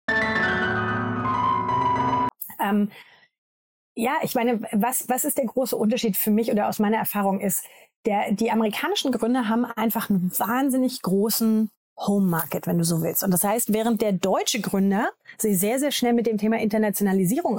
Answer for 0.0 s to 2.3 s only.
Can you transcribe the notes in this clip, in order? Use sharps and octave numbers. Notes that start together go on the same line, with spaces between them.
A3 A6
B6
F#3 A6
F#6
G6
A2 F#6
D#6
B1 F#6
C2 D#6
C6
B5
F#3 C6
C3 B5
B5
C2 B5
B5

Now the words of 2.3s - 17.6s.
Ähm, ja, ich meine, was, was ist der große Unterschied für mich oder aus meiner Erfahrung ist, der, die amerikanischen Gründer haben einfach einen wahnsinnig großen Home Market, wenn du so willst. Und das heißt, während der deutsche Gründer sich sehr, sehr schnell mit dem Thema Internationalisierung